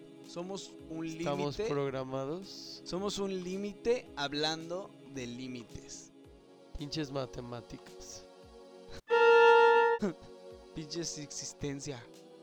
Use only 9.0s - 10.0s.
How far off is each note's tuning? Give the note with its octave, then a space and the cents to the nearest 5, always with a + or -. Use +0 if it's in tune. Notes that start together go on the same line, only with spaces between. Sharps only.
A#4 +0 A5 +0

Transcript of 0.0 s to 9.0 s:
Somos un Estamos límite. programados. Somos un límite hablando de límites. Pinches matemáticas.